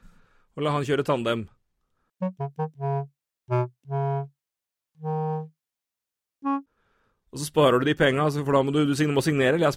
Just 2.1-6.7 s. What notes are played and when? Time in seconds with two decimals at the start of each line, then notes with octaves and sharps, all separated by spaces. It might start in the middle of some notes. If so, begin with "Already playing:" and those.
2.22 F#3
2.40 C#3
2.59 D#3
2.78 C#3
3.51 B2
3.87 C#3
4.98 D#3
6.45 C#4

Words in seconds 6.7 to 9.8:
og så sparer du de penga, altså, for da må du, du, må signere Elias